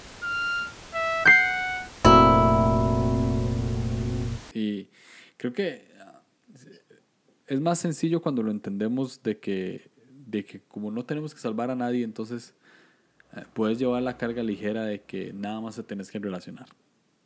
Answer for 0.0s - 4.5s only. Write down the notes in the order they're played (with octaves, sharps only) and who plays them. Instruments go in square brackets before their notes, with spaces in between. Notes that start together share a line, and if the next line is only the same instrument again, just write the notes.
[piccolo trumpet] F6
E5
[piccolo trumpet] F#5 [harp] G6 C7
[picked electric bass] F1 A#2 [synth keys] A3 C4 F#4 [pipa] E4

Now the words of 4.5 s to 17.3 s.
Y creo que ah, es más sencillo cuando lo entendemos de que, de que como no tenemos que salvar a nadie, entonces eh, puedes llevar la carga ligera de que nada más te tienes que relacionar.